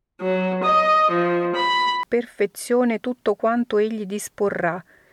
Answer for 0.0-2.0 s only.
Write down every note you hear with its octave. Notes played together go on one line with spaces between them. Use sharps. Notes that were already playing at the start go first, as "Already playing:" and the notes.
F#3
D#5
F3
B5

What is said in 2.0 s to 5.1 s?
perfezione tutto quanto egli disporrà